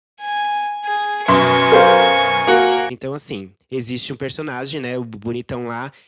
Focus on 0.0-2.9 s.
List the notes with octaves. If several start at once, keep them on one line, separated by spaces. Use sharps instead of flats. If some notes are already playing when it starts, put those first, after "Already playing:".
G#5
G#4
F#2 B2 G#5 C6 C#6
A#4 C5 F5
A#3 F#4